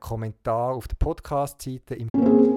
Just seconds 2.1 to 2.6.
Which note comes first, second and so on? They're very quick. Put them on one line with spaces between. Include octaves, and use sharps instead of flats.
C#4 A#3 C4 G#4